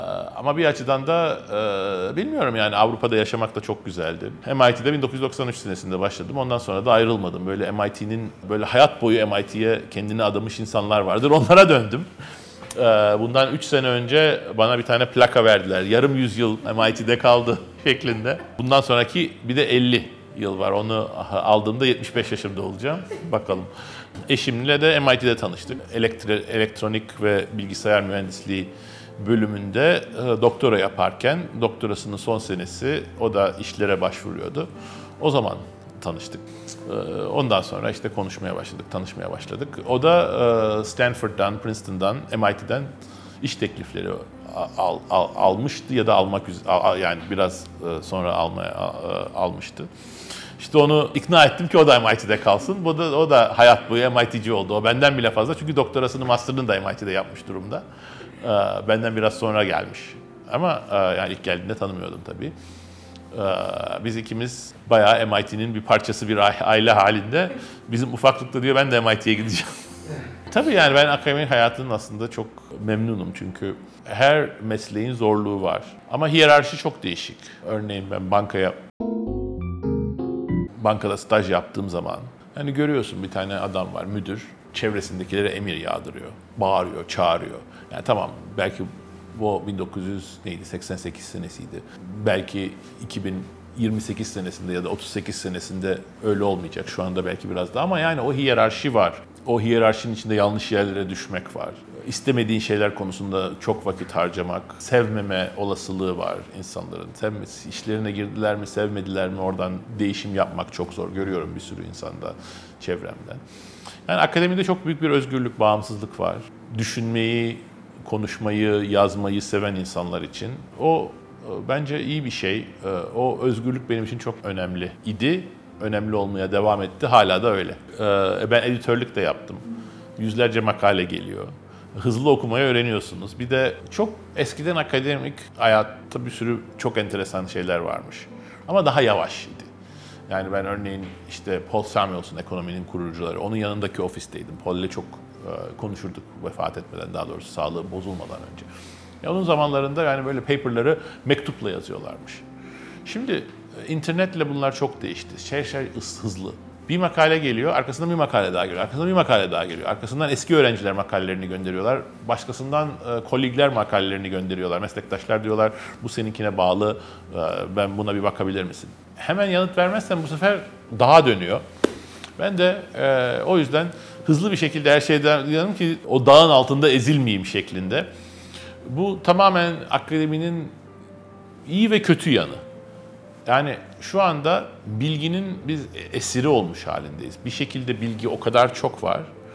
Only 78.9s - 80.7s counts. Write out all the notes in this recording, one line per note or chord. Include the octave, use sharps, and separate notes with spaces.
A3 B3 E4 F4 A#4
G1 C4 F#4
F2 D6
D#2 C3 G#3 G#4 A#4
C4 F4 F#4 G#4
A1 G2 C3 F3 D4 B5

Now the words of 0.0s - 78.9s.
ama bir açıdan da e, bilmiyorum yani Avrupa'da yaşamak da çok güzeldi. MIT'de 1993 senesinde başladım. Ondan sonra da ayrılmadım. Böyle MIT'nin böyle hayat boyu MIT'ye kendini adamış insanlar vardır. Onlara döndüm. Ee, bundan 3 sene önce bana bir tane plaka verdiler. Yarım yüzyıl MIT'de kaldı şeklinde. Bundan sonraki bir de 50 yıl var. Onu aldığımda 75 yaşımda olacağım. Bakalım. Eşimle de MIT'de tanıştık. Elektri elektronik ve bilgisayar mühendisliği bölümünde e, doktora yaparken doktorasının son senesi o da işlere başvuruyordu. O zaman tanıştık. Ee, ondan sonra işte konuşmaya başladık, tanışmaya başladık. O da e, Stanford'dan, Princeton'dan, MIT'den iş teklifleri al, al, almıştı ya da almak yani biraz e, sonra almaya e, almıştı. İşte onu ikna ettim ki o da MIT'de kalsın. Bu da, o da hayat boyu MIT'ci oldu. O benden bile fazla çünkü doktorasını, master'ını da MIT'de yapmış durumda. Benden biraz sonra gelmiş. Ama yani ilk geldiğinde tanımıyordum tabii. Biz ikimiz bayağı MIT'nin bir parçası bir aile halinde. Bizim ufaklıkta diyor ben de MIT'ye gideceğim. Tabii yani ben akademik hayatının aslında çok memnunum çünkü her mesleğin zorluğu var. Ama hiyerarşi çok değişik. Örneğin ben bankaya